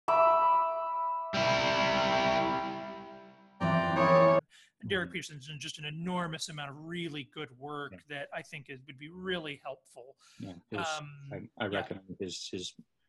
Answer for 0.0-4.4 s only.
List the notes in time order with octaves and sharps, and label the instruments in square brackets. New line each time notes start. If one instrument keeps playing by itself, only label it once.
[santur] E5 B5 D6
[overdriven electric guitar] G3 E4
[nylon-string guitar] E3 F3 C4 [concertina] D5 G5 A#5
[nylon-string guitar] E4 [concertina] G#4 A#4 D5 [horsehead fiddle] C#5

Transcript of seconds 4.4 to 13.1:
Mm-hmm. Derek Peterson's done just an enormous amount of really good work yeah. that I think is, would be really helpful. Yeah, his, um, I, I, recommend yeah. his his